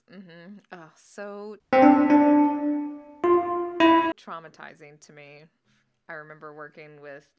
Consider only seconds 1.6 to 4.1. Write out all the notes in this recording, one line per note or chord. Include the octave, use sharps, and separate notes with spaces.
C4
D4
D4
F4
E4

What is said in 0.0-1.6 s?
hmm Oh, so